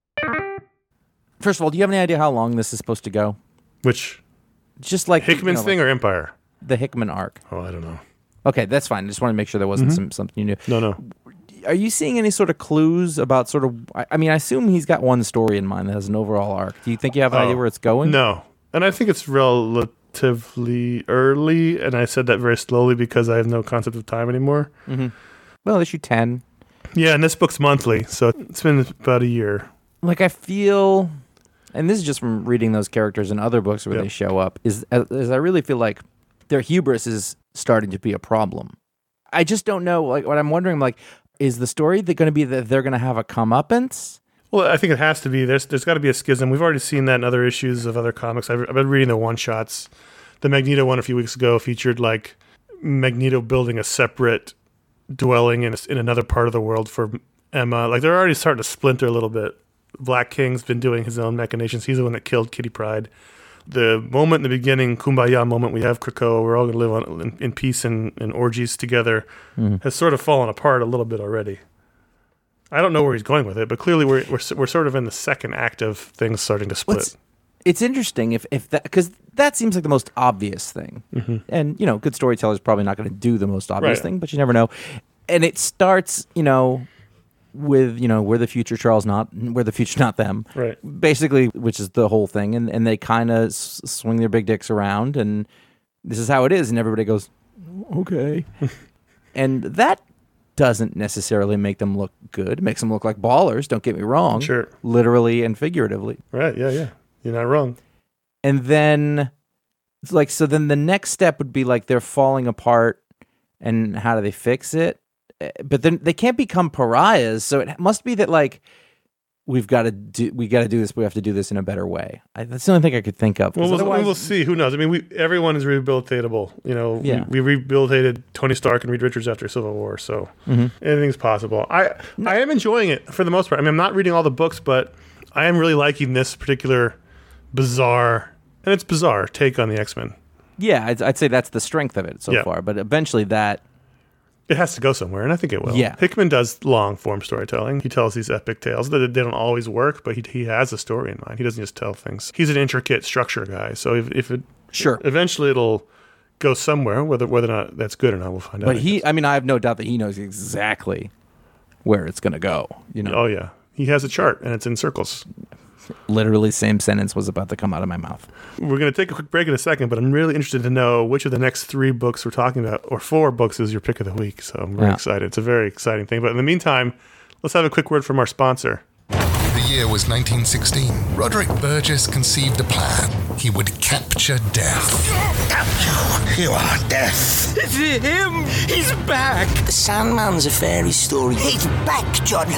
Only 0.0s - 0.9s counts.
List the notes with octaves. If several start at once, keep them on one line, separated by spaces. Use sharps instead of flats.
D5
D#4
A#3
D#4
G4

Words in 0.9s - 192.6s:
First of all, do you have any idea how long this is supposed to go? Which Just like Hickman's you know, thing like or Empire? The Hickman arc. Oh, I don't know. Okay, that's fine. I just want to make sure there wasn't some, something you knew. No, no. Are you seeing any sort of clues about sort of? I I mean, I assume he's got one story in mind that has an overall arc. Do you think you have an Oh, idea where it's going? No, and I think it's relatively early, and I said that very slowly because I have no concept of time anymore. Mm-hmm. Well, issue ten. Yeah, and this book's monthly, so it's been about a year. Like I feel, and this is just from reading those characters in other books where Yeah. they show up. Is as I really feel like their hubris is starting to be a problem. I just don't know. Like what I'm wondering, like, is the story going to be that they're going to have a comeuppance? Well, I think it has to be. There's there's got to be a schism. We've already seen that in other issues of other comics. I've, I've been reading the one shots. The Magneto one a few weeks ago featured like Magneto building a separate dwelling in in another part of the world for Emma. Like they're already starting to splinter a little bit. Black King's been doing his own machinations. He's the one that killed Kitty Pryde. The moment in the beginning, kumbaya moment, we have Krakoa, we're all going to live on, in, in peace and, and orgies together, mm-hmm. has sort of fallen apart a little bit already. I don't know where he's going with it, but clearly we're, we're, we're sort of in the second act of things starting to split. What's- it's interesting if if that because that seems like the most obvious thing, mm-hmm. and you know, good storytellers probably not going to do the most obvious Right. thing, but you never know. And it starts, you know, with you know, we're the future Charles, not we're the future, not them. Right. Basically, which is the whole thing, and and they kind of s- swing their big dicks around, and this is how it is, and everybody goes, okay, and that doesn't necessarily make them look good. It makes them look like ballers. Don't get me wrong. Sure. literally and figuratively Right. Yeah. Yeah. You're not wrong. and then it's like so then the next step would be like they're falling apart and how do they fix it but then they can't become pariahs so it must be that like we've got to do we got to do this we have to do this in a better way I, that's the only thing i could think of. Well, we'll, otherwise- we'll see. Who knows? I mean, we everyone is rehabilitatable. You know, Yeah. we, we rehabilitated Tony Stark and Reed Richards after Civil War, so Mm-hmm. anything's possible. I I am enjoying it for the most part. I mean, I'm not reading all the books, but I am really liking this particular bizarre and it's bizarre take on the X Men. yeah I'd, I'd say that's the strength of it so Yeah. far but eventually that It has to go somewhere, and I think it will. Yeah. Hickman does long form storytelling. He tells these epic tales that they don't always work, but he, he has a story in mind. He doesn't just tell things. He's an intricate structure guy. So if, if it Sure. eventually it'll go somewhere, whether whether or not that's good or not, we'll find out. but he i mean i have no doubt that he knows exactly where it's going to go you know oh yeah, he has a chart and it's in circles. Literally same sentence was about to come out of my mouth We're going to take a quick break in a second, but I'm really interested to know which of the next three books we're talking about, or four books, is your pick of the week. So I'm very Yeah. excited. It's a very exciting thing. But in the meantime, let's have a quick word from our sponsor. The year was 1916. Roderick Burgess conceived a plan. He would capture death. You, you are death. It's him! He's back! The Sandman's a fairy story. He's back, John.